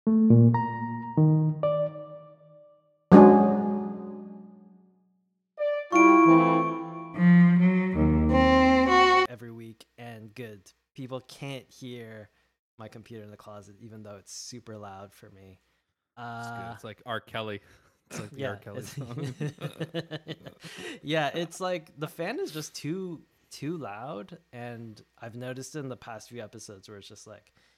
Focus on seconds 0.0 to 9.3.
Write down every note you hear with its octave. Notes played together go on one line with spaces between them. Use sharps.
A3
A#2
A#5
D#3
D5
F#3 G#3 D4 G#4
D5
G3 E4 F4 C#6 D7
E3 A3 C4 F4
F3
F#3
D#2
C4
F#4